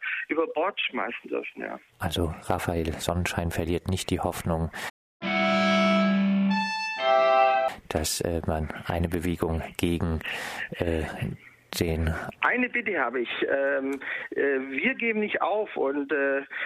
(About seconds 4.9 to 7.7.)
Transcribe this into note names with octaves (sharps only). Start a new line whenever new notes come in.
G3 A3 E4 F#5
A5
G4 C5 E5 G5